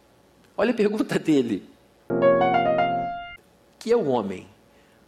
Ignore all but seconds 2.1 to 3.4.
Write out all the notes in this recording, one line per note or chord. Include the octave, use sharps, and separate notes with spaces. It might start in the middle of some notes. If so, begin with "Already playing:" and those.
Already playing: C3 F3 A#3 C#4
C#5
F#5
F5
D#5
F5